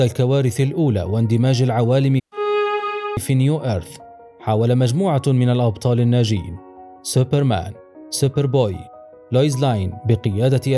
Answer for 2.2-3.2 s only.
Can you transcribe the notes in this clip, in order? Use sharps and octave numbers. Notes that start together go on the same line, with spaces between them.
G#4
G#4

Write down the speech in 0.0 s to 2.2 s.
الكوارث الأولى واندماج العوالم